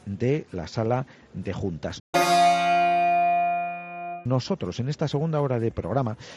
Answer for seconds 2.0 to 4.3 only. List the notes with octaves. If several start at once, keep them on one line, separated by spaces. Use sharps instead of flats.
F3 C#4 F4